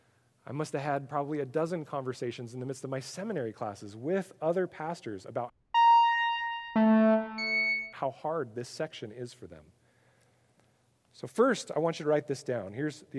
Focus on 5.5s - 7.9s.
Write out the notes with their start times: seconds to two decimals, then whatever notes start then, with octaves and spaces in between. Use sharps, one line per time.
5.74 A#5
6.76 A3
7.38 C#7